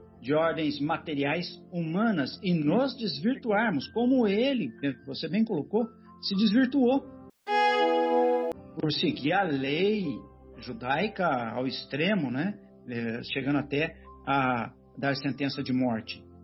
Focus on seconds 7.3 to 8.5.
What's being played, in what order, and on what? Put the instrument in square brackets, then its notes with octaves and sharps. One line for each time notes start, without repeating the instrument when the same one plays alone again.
[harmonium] B3 [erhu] G#4
[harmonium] E4
B3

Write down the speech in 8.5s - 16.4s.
por seguir a lei judaica ao extremo, né? Eh, chegando até a dar sentença de morte.